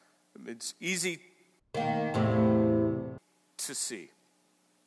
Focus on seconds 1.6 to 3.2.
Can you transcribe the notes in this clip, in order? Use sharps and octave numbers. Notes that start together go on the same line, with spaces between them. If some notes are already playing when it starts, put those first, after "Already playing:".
D#3 A#3
E2 A2 C3